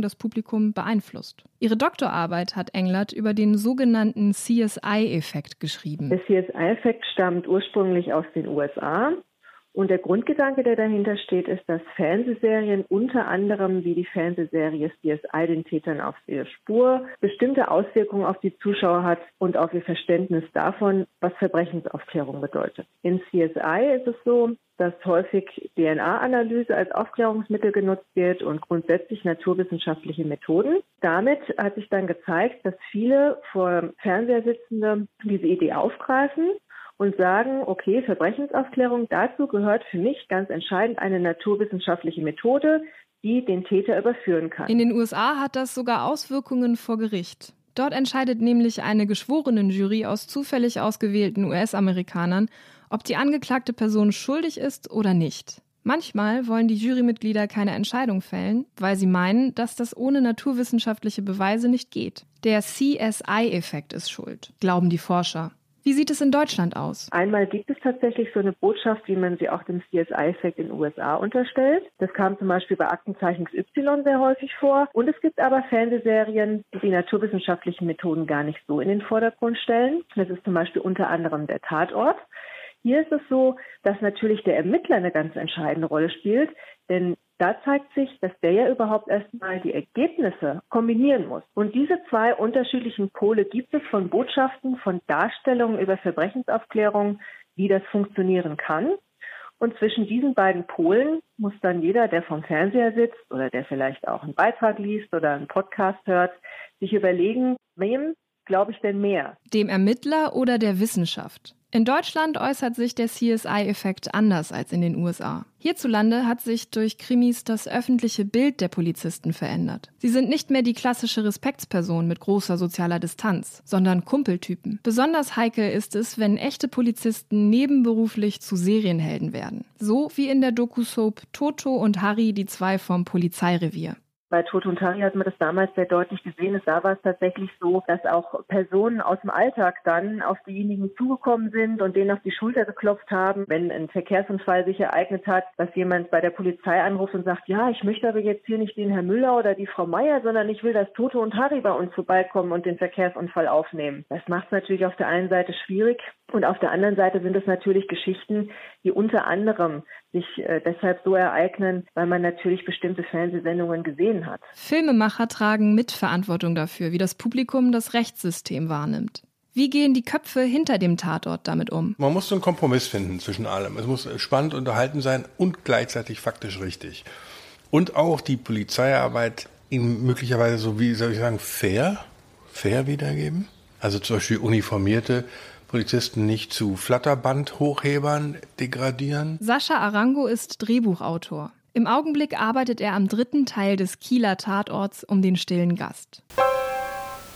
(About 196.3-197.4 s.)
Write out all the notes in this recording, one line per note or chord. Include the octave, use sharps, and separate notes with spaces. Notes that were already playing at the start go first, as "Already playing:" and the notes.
C5 C#5 G5 E6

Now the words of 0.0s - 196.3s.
das Publikum beeinflusst. Ihre Doktorarbeit hat Englert über den sogenannten CSI-Effekt geschrieben. Der CSI-Effekt stammt ursprünglich aus den USA und der Grundgedanke, der dahinter steht, ist, dass Fernsehserien unter anderem wie die Fernsehserie CSI den Tätern auf ihre Spur bestimmte Auswirkungen auf die Zuschauer hat und auf ihr Verständnis davon, was Verbrechensaufklärung bedeutet. In CSI ist es so, dass häufig DNA-Analyse als Aufklärungsmittel genutzt wird und grundsätzlich naturwissenschaftliche Methoden. Damit hat sich dann gezeigt, dass viele vor Fernseher sitzende diese Idee aufgreifen und sagen, okay, Verbrechensaufklärung, dazu gehört für mich ganz entscheidend eine naturwissenschaftliche Methode, die den Täter überführen kann. In den USA hat das sogar Auswirkungen vor Gericht. Dort entscheidet nämlich eine Geschworenenjury aus zufällig ausgewählten US-Amerikanern, ob die angeklagte Person schuldig ist oder nicht. Manchmal wollen die Jurymitglieder keine Entscheidung fällen, weil sie meinen, dass das ohne naturwissenschaftliche Beweise nicht geht. Der CSI-Effekt ist schuld, glauben die Forscher. Wie sieht es in Deutschland aus? Einmal gibt es tatsächlich so eine Botschaft, wie man sie auch dem CSI-Effekt in den USA unterstellt. Das kam zum Beispiel bei Aktenzeichen XY sehr häufig vor. Und es gibt aber Fernsehserien, die die naturwissenschaftlichen Methoden gar nicht so in den Vordergrund stellen. Das ist zum Beispiel unter anderem der Tatort. Hier ist es so, dass natürlich der Ermittler eine ganz entscheidende Rolle spielt, denn da zeigt sich, dass der ja überhaupt erstmal die Ergebnisse kombinieren muss. Und diese zwei unterschiedlichen Pole gibt es von Botschaften, von Darstellungen über Verbrechensaufklärung, wie das funktionieren kann. Und zwischen diesen beiden Polen muss dann jeder, der vom Fernseher sitzt oder der vielleicht auch einen Beitrag liest oder einen Podcast hört, sich überlegen, wem glaube ich denn mehr? Dem Ermittler oder der Wissenschaft? In Deutschland äußert sich der CSI-Effekt anders als in den USA. Hierzulande hat sich durch Krimis das öffentliche Bild der Polizisten verändert. Sie sind nicht mehr die klassische Respektsperson mit großer sozialer Distanz, sondern Kumpeltypen. Besonders heikel ist es, wenn echte Polizisten nebenberuflich zu Serienhelden werden. So wie in der Doku-Soap Toto und Harry, die zwei vom Polizeirevier. Bei Toto und Harry hat man das damals sehr deutlich gesehen. Da war es tatsächlich so, dass auch Personen aus dem Alltag dann auf diejenigen zugekommen sind und denen auf die Schulter geklopft haben, wenn ein Verkehrsunfall sich ereignet hat, dass jemand bei der Polizei anruft und sagt, ja, ich möchte aber jetzt hier nicht den Herr Müller oder die Frau Meier, sondern ich will, dass Toto und Harry bei uns vorbeikommen und den Verkehrsunfall aufnehmen. Das macht es natürlich auf der einen Seite schwierig und auf der anderen Seite sind es natürlich Geschichten, die unter anderem sich äh, deshalb so ereignen, weil man natürlich bestimmte Fernsehsendungen gesehen hat. Filmemacher tragen Mitverantwortung dafür, wie das Publikum das Rechtssystem wahrnimmt. Wie gehen die Köpfe hinter dem Tatort damit um? Man muss so einen Kompromiss finden zwischen allem. Es muss spannend unterhalten sein und gleichzeitig faktisch richtig. Und auch die Polizeiarbeit in möglicherweise so, wie soll ich sagen, fair, fair wiedergeben. Also zum Beispiel uniformierte Polizisten nicht zu Flatterband-Hochhebern degradieren. Sascha Arango ist Drehbuchautor. Im Augenblick arbeitet er am dritten Teil des Kieler Tatorts um den stillen Gast.